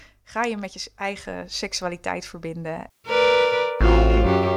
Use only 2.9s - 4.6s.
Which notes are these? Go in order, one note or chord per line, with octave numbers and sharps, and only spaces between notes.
A#4 B4 D5
A1 C4 F4 F#4
F#2 G4